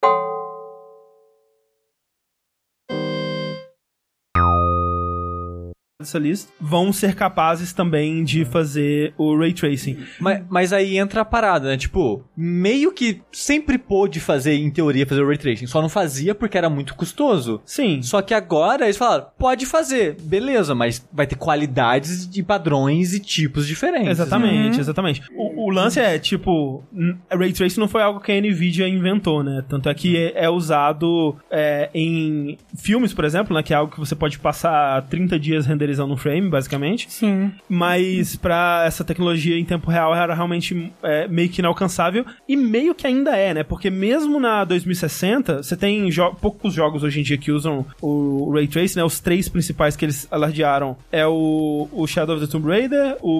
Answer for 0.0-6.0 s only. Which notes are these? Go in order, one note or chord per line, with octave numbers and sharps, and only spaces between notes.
A4 C#5 F#5 G5 C6 D#6
D#3 G3 B3 C5
F2 D#6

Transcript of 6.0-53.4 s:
dessa lista, vão ser capazes também de fazer o Ray Tracing. Mas, mas aí entra a parada, né? Tipo, meio que sempre pôde fazer, em teoria, fazer o Ray Tracing, só não fazia porque era muito custoso. Sim. Só que agora eles falaram, pode fazer, beleza, mas vai ter qualidades de padrões e tipos diferentes. Exatamente, exatamente. O, o lance é, tipo, Ray Tracing não foi algo que a NVIDIA inventou, né? Tanto é que é, é usado é, em filmes, por exemplo, né? Que é algo que você pode passar 30 dias renderizando um frame, basicamente. Sim. Mas pra essa tecnologia em tempo real era realmente é, meio que inalcançável. E meio que ainda é, né? Porque mesmo na 2060, você tem jo- poucos jogos hoje em dia que usam o Ray Tracing, né? Os três principais que eles alardearam é o, o Shadow of the Tomb Raider, o